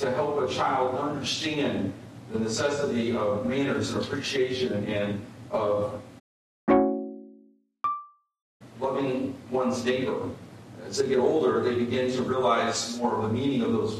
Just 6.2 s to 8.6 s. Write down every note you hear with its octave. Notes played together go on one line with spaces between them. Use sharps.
A3 C#4 E4 F#4 C#5 F#5
D6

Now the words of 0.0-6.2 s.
to help a child understand the necessity of manners and appreciation and of